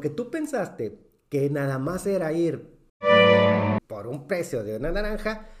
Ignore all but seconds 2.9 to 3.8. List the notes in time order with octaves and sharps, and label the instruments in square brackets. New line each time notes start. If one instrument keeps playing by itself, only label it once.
[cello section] G#2 F#3 A3 B4 D5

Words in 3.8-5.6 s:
por un precio de una naranja,